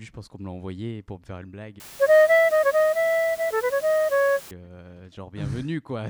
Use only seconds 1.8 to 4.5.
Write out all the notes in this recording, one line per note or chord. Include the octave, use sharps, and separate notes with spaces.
C#5
D#5
E5
D#5
C#5
D#5
E5
E5
A4
B4
C#5
D#5
C#5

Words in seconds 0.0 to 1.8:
Lui, je pense qu'on me l'a envoyé pour me faire une blague.